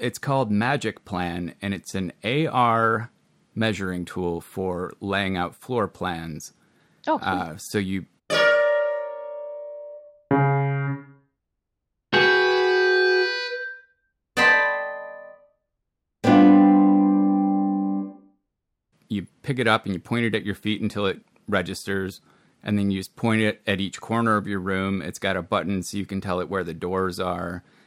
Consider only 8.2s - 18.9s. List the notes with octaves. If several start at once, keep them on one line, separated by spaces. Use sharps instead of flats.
A#4 C#5 D5
C#3
F#4 G#4 B4 G6
D5 D#5 G5 A5 B5 C6
G3 B3 C4 D4 F4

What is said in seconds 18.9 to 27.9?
you pick it up and you point it at your feet until it registers and then you just point it at each corner of your room it's got a button so you can tell it where the doors are